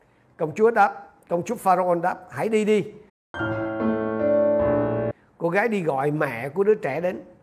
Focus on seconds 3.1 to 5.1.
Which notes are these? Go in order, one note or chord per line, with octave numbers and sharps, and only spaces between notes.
G6
A2 F6
A3
D4
A#1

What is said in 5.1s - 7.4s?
Cô gái đi gọi mẹ của đứa trẻ đến.